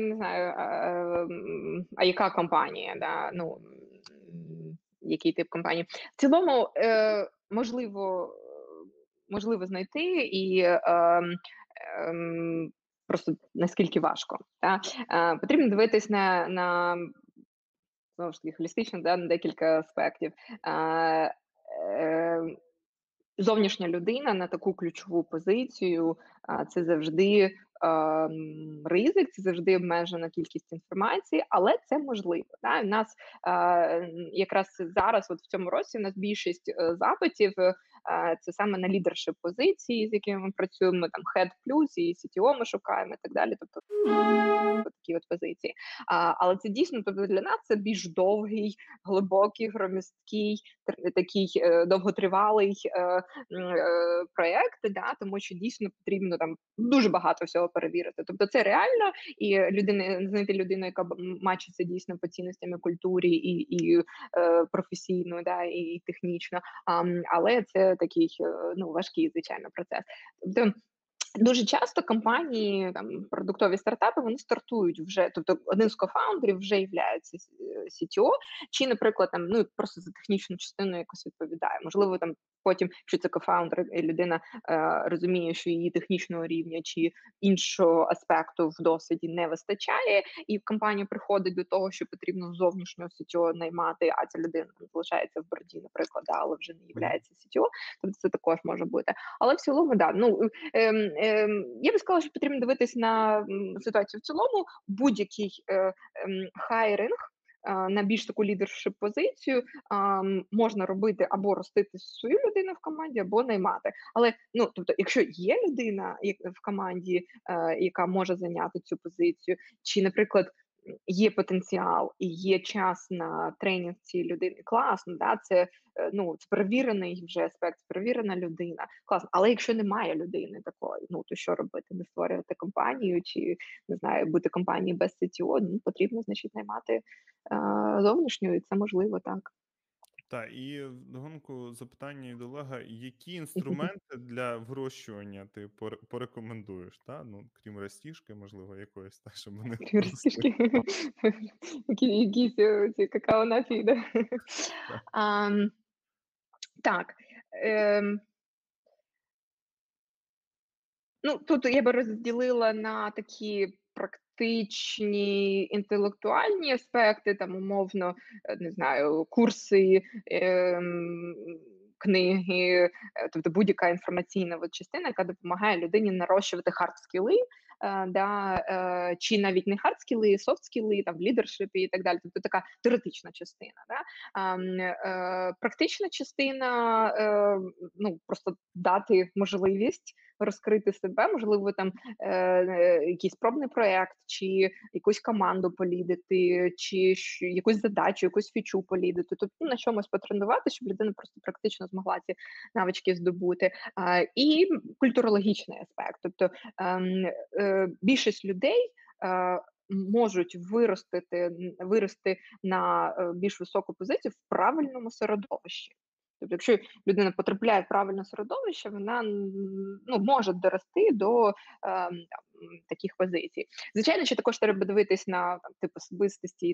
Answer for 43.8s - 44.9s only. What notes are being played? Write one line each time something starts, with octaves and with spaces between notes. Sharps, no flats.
G#4
A3 G#4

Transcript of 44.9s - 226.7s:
от такі от позиції. Але це дійсно тобто для нас це більш довгий, глибокий, громісткий, такий довготривалий проєкт, да? тому що дійсно потрібно там дуже багато всього перевірити. Тобто, це реально реально, і людина знайти людину, яка мачиться дійсно по цінностям культурі і і е, професійно, да, і технічно. Але це такий е, ну важкий звичайно процес. Тобто. Дуже часто компанії, там продуктові стартапи, вони стартують вже. Тобто, один з кофаундерів вже є CTO, чи, наприклад, там ну просто за технічну частину якось відповідає. Можливо, там Потім, якщо це кофаундер, і людина е, розуміє, що її технічного рівня чи іншого аспекту в досвіді не вистачає, і компанія приходить до того, що потрібно зовнішнього сітьо наймати, а ця людина залишається в борді, наприклад, але вже не є сітьо, тобто це також може бути. Але в цілому, да, ну е, е, я би сказала, що потрібно дивитись на ситуацію в цілому, будь-який е, е, хайринг на більш таку лідершип позицію можна робити або ростити свою людину в команді, або наймати. Але ну тобто, якщо є людина в команді, яка може зайняти цю позицію, чи, наприклад є потенціал і є час на тренінг цієї людини, класно, да, це е, ну це перевірений вже аспект, перевірена людина. Класно, але якщо немає людини такої, ну то що робити? Не створювати компанію чи не знаю, бути компанією без CTO, ну потрібно значить наймати е, зовнішню, і це можливо так. Так, і вдогонку запитання від Олега: які інструменти для вирощування ти порекомендуєш? Та? Ну, крім растіжки, можливо, якоїсь, та, щоб вони Крім растіжки, якісь ці какао напій, да? Так. Ем, ну, тут я би розділила на такі практичні інтелектуальні аспекти, там умовно е, не знаю, курси. Е, Книги, тобто будь-яка інформаційна частина, яка допомагає людині нарощувати хард-скіли, е, да, е, чи навіть не хард-скіли, софт-скіли, там лідершипі і так далі. Тобто така теоретична частина. Да? Практична частина ну просто дати можливість розкрити себе, можливо, там е, е, якийсь пробний проект, чи якусь команду полідити, чи якусь задачу, якусь фічу полідити, тобто на чомусь потренувати, щоб людина просто практично змогла ці навички здобути. Е, і культурологічний аспект, тобто ем, е, більшість людей. Е, Можуть виростити вирости на е, більш високу позицію в правильному середовищі. Тобто, якщо людина потрапляє в правильне середовище, вона ну, може дорости до е, таких позицій. Звичайно, що також треба дивитись на там, тип особистості,